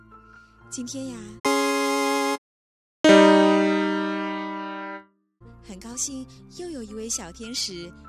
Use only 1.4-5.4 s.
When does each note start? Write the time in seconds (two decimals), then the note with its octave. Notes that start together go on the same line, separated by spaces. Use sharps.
1.45 C#4 G#4 C6
3.04 G3 D#4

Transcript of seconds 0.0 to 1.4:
今天呀，